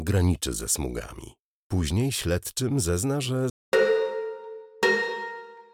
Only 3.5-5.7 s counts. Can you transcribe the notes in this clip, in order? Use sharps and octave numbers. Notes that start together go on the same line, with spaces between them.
A4 A#4 C5
A#4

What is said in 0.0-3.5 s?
graniczy ze smugami. Później śledczym zezna, że